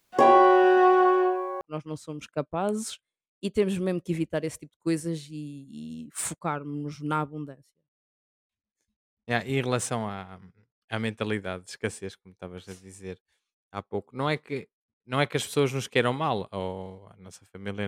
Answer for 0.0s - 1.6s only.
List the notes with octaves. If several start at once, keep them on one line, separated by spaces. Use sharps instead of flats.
F#4 C#5 G5 B5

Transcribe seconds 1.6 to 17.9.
que nós não somos capazes e temos mesmo que evitar esse tipo de coisas e, e focarmos na abundância. Yeah, e em relação à, à mentalidade de escassez, como estavas a dizer há pouco, não é que não é que as pessoas nos queiram mal, ou a nossa família